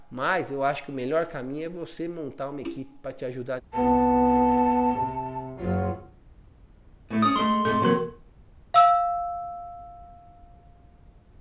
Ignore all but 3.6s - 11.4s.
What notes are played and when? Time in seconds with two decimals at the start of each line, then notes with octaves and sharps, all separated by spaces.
3.73 C2 B3 A5
4.95 C3
5.59 F#1 F#3 F4
7.10 A2 A3
7.22 C#4 D5 D#6
7.36 G#3 A3 C6
7.65 G#2 C3 A3 A4
7.82 C3 E3 F#3 A#3 A#4
8.74 F5 E6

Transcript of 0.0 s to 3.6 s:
Mas eu acho que o melhor caminho é você montar uma equipe para te ajudar